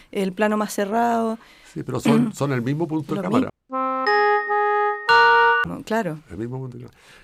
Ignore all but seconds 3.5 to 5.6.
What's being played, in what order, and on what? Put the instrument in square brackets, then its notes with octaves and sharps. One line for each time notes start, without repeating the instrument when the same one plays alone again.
[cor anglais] C4
[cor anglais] G#4 [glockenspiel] A#6
[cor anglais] G#4
[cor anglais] A#4 [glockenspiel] D6 F#6 F7